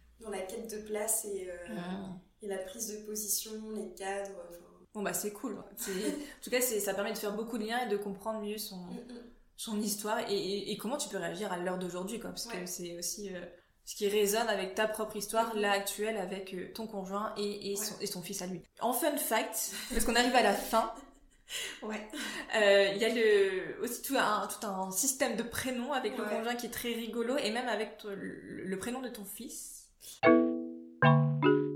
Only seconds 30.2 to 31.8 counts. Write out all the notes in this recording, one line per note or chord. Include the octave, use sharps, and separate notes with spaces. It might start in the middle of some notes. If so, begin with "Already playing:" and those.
B3 E4 A4 B4 E5 G5
D3 A#3 E5 G5 B5 C#6
D4 F#4 G#4